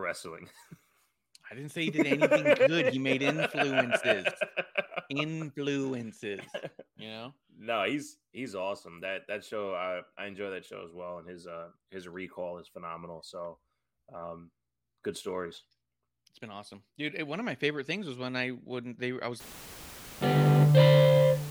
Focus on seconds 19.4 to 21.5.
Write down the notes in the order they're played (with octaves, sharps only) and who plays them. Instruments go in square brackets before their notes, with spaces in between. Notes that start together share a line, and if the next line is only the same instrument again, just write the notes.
[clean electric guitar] C#2 G3 B3 [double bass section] D3
[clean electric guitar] C5 D5 B5